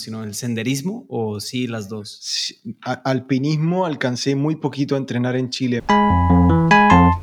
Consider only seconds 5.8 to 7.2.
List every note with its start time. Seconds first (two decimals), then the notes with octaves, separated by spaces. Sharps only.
5.89 G#3 G#5 B5
6.10 F2
6.30 F2
6.50 E3
6.71 G#3 G#5 B5
6.90 F2 A5 C6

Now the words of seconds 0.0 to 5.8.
Sino el senderismo o sí las dos. alpinismo alcancé muy poquito a entrenar en Chile.